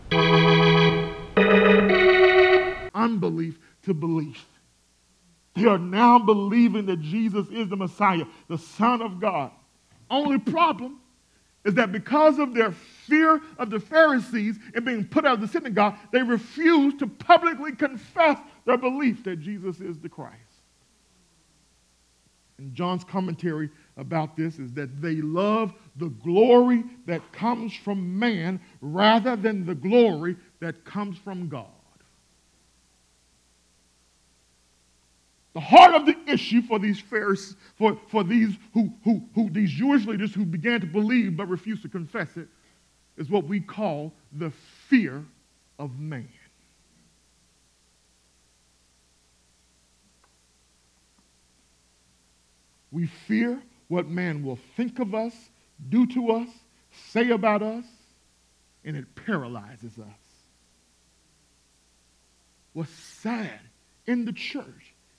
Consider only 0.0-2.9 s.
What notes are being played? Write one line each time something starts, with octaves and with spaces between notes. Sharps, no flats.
E3 G#4 G5 B5 C#6
G3 G#4 A4 B4 D#5
F#4 D#5 E5 F#5